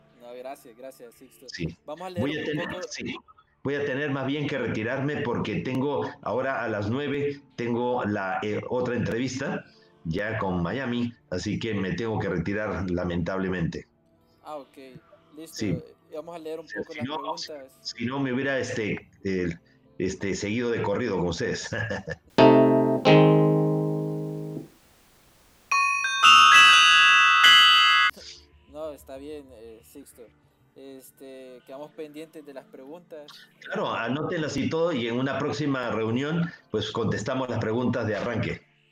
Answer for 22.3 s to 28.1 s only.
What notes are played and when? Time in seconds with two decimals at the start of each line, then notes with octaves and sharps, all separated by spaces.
22.38 C3 A3 D#4
23.05 D#3 G#3 C4
25.72 C#6 D#7
26.04 G6
26.23 D#6 E6 F#6 E7 F7 G7
26.52 G#6 B6 E7 F#7
26.69 F#6 G6
27.44 F#6 G#6 B6 C7 F#7 G7